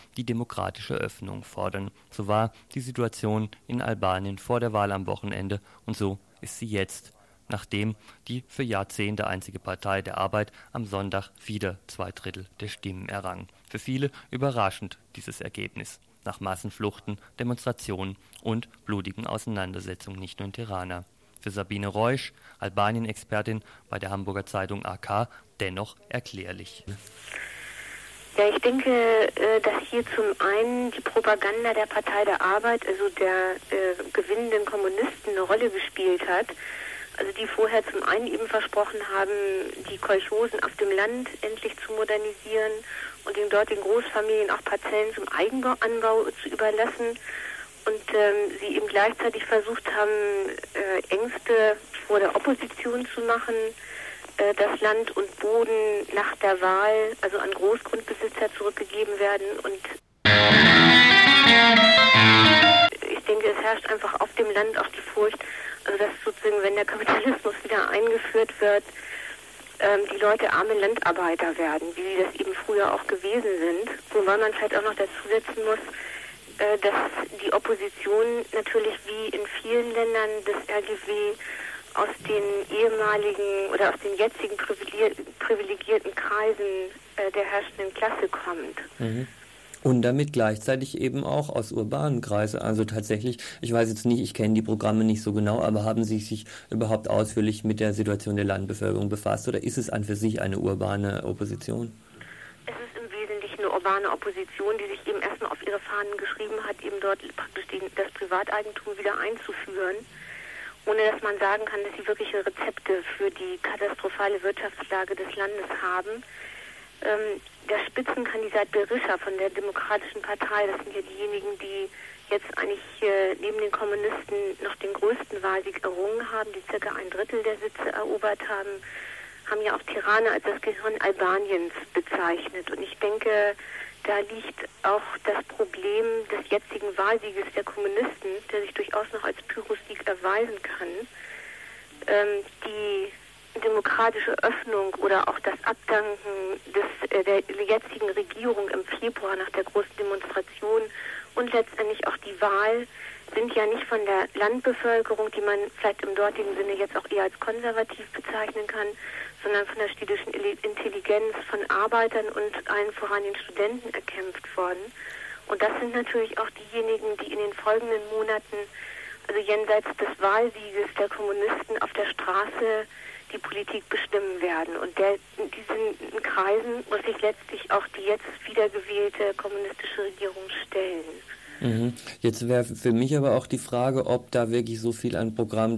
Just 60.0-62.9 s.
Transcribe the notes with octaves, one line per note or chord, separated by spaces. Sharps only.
G#2
D2
E2
B3
G4
C#4
A#3
E5
C5
A2
D#4
F5